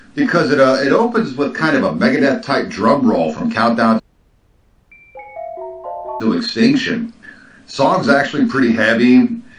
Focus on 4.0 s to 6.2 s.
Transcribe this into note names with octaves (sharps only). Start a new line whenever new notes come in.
D7
C5 G#5 C#7
E5 F5
F#4 E5 A#5
C5 D5 D#5 F5 A5 C6
F#4 D#5 E5 A5 C#6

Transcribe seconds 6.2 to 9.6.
to Extinction. Song's actually pretty heavy, and